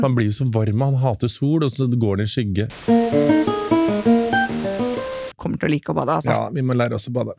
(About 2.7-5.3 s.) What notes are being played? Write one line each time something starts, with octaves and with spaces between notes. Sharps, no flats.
A#3
D3
D#4
G#4
E4
G#3
A#3
G5
D#2
G3
B3
C5